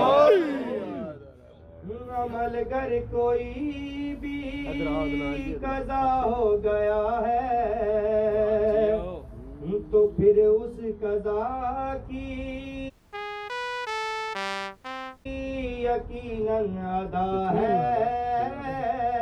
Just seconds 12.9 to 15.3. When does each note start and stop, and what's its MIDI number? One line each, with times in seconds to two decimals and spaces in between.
13.13 13.49 68
13.50 13.84 71
13.87 14.32 69
14.35 14.70 55
14.84 15.11 60